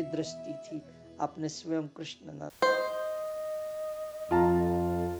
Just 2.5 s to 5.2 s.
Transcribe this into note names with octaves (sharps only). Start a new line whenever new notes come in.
C5 D#5
F2 F4 A5 A#5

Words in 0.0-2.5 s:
દ્રષ્ટિથી આપણે સ્વયં કૃષ્ણના